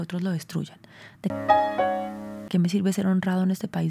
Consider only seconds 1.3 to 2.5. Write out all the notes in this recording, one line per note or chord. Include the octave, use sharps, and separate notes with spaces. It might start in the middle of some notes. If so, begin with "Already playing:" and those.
Already playing: G#2 C#4
D#5 G#5
C#5 F#5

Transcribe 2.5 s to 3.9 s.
qué me sirve ser honrado en este país